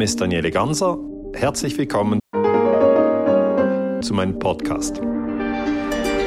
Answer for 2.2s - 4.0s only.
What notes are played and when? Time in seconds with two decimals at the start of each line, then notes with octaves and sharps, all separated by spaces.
2.33 G#2 A#4
2.44 G#4
2.54 A#3 A#4
2.65 G#2 C#5
2.73 D#5
2.80 C#4 C#5
2.96 A#3 D#4 D#5
3.26 G3 C#4 C#5
3.57 G3 C4 C5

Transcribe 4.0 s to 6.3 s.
zu meinem Podcast.